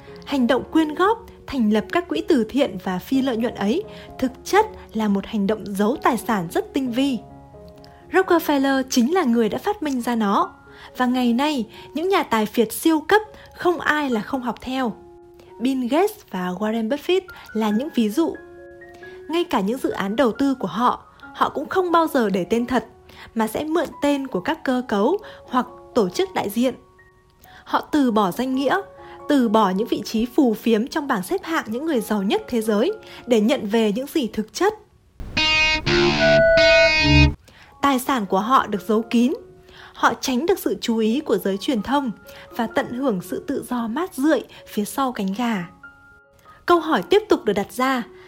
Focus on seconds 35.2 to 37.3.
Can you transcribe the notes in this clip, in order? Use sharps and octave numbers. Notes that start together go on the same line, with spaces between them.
D#4
D2 F4
E5 F#6
D#4
D2 C#3 D4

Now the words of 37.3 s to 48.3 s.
Tài sản của họ được giấu kín, họ tránh được sự chú ý của giới truyền thông và tận hưởng sự tự do mát rượi phía sau cánh gà. Câu hỏi tiếp tục được đặt ra,